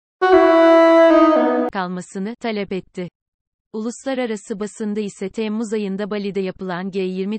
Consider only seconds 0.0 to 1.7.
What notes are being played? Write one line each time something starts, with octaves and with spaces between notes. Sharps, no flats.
F#4
E4
D#4
B3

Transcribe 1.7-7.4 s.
kalmasını talep etti. Uluslararası basında ise Temmuz ayında Bali'de yapılan G20